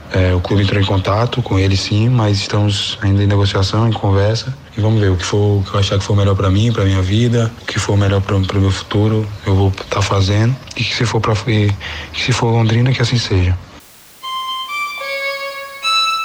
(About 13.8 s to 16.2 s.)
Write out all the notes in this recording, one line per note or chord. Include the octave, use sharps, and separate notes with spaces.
C6
D6
C#5
E6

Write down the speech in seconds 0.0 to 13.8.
É, o clube entrou em contato com ele sim, mas estamos ainda em negociação, em conversa. E vamos ver o que for o que eu achar que for melhor para mim, para minha vida, o que for melhor para o meu futuro, eu vou estar tá fazendo. E que se for para se for Londrina, que assim seja.